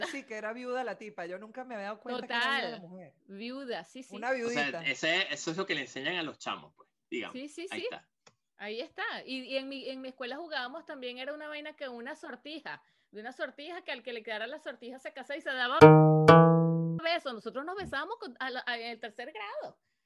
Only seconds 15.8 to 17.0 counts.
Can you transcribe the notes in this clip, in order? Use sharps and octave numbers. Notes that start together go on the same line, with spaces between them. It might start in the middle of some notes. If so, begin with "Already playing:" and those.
D#3
E3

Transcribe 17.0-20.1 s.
besos. Nosotros nos besábamos con- a la- a- en el tercer grado.